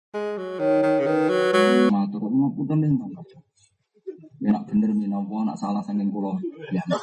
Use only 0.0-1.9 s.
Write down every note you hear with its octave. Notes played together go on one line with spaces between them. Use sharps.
G#3
F#3
D#3 C#5
D#3
C#3
D#3 B4
F#3
F#3 G#3
B3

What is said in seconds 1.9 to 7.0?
matur. Ngapunten ning. Ya nak bener minawa nak salah saking kula. Ya